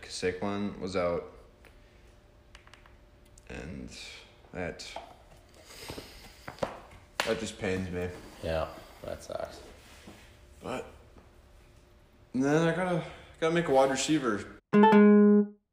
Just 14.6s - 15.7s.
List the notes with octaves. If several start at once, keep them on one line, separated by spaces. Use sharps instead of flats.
G#3
A4
G#3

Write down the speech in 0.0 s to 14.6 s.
because Saquon was out. And that. That just pains me. Yeah. That sucks. But then I gotta gotta make a wide receiver.